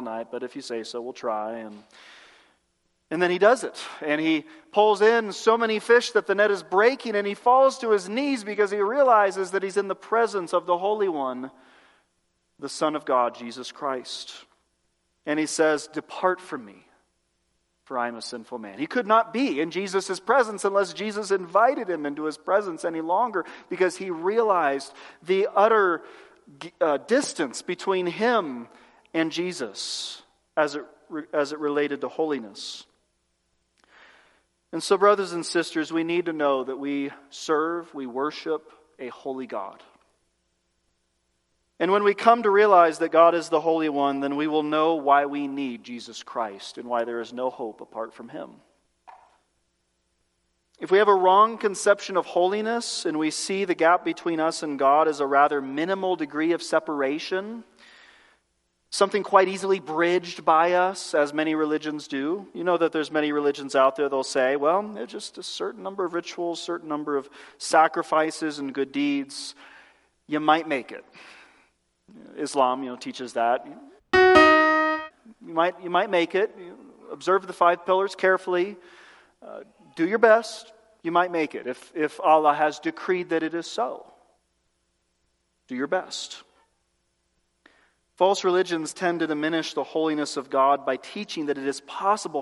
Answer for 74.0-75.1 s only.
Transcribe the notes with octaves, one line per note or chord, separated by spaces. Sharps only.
F#4
D#4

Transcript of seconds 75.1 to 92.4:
You might, you might make it. observe the five pillars carefully. Uh, do your best. You might make it if, if Allah has decreed that it is so. Do your best. False religions tend to diminish the holiness of God by teaching that it is possible